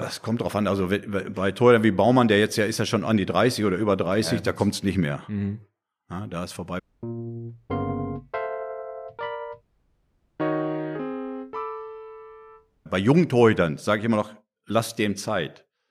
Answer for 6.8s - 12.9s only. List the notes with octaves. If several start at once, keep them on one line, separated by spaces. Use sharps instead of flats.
A#2
G1 C#3 A#3 B3 F5 C6
A4 C5 E5 F5
A#4 D5 B5
D#3 D#4 F#4 C#5 D#5
C4 G#4
A4 B5 D6 E6